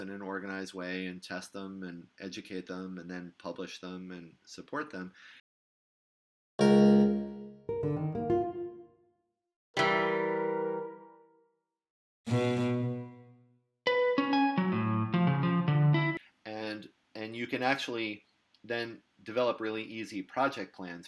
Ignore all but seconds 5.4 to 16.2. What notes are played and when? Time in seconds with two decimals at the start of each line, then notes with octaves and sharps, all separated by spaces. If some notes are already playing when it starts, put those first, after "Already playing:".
6.59 C#2 A#4
7.69 A#4
7.83 D3
7.96 D#3
8.15 A#3
8.30 F4
9.77 E3 G3 A#4
12.28 B2
13.87 B4
14.18 C#4
14.33 G#5
14.58 F#3
14.72 A2
15.14 F3
15.27 C#3
15.43 F3
15.68 D3
15.94 E4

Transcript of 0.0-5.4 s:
in an organized way and test them and educate them and then publish them and support them.